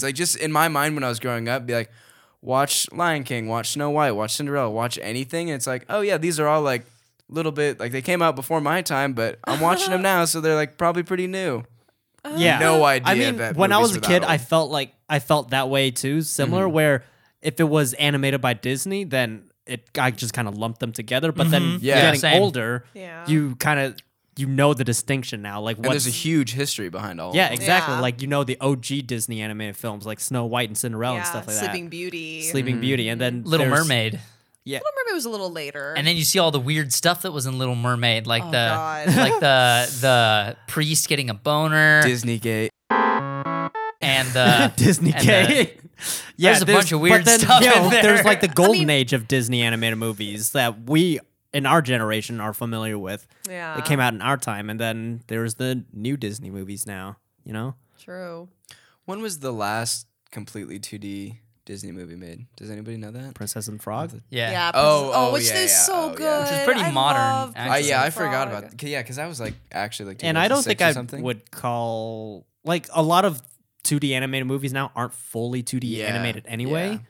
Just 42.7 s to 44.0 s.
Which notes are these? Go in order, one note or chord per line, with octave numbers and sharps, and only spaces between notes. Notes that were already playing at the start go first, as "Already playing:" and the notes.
A3 A#3 C4 G4 G#4 B4
C#3
E3 C#4
A4